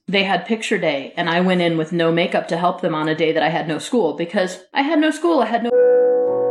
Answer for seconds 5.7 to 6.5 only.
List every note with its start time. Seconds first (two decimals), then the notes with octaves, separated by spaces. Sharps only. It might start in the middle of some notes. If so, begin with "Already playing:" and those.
Already playing: A2 E3 G#3 B3 C#4 E4
6.24 B2 F#3 A3